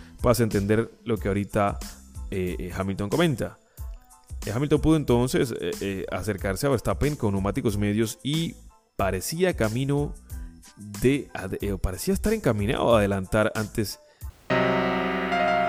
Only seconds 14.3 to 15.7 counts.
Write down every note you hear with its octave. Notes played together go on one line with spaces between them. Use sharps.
C2 C3 F#3 D#5
F5
D#5
F5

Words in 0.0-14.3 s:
puedas entender lo que ahorita Hamilton comenta. Hamilton pudo entonces eh, eh, acercarse a Verstappen con neumáticos medios y parecía camino de, eh, parecía estar encaminado a adelantar antes